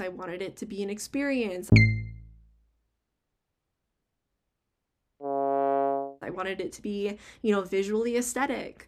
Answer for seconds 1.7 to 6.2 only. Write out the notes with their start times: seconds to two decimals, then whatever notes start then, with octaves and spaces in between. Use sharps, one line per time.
1.72 A1 C7
5.23 C#3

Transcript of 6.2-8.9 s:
I wanted it to be, you know, visually aesthetic.